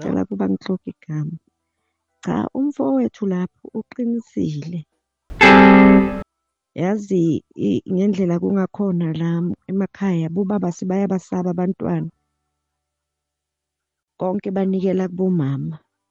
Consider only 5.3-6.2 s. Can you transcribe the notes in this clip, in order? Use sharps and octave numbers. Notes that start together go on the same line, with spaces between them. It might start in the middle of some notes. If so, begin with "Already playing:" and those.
G3 C4 G#4 A4